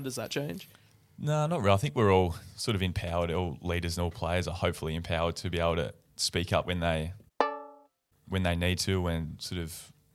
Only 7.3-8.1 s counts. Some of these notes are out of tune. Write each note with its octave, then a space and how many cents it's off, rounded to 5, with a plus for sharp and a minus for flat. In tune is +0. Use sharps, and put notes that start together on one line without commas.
C#4 +25 A4 +0 D5 +0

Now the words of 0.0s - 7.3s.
Does that change? No, not really. I think we're all sort of empowered. All leaders and all players are hopefully empowered to be able to speak up when they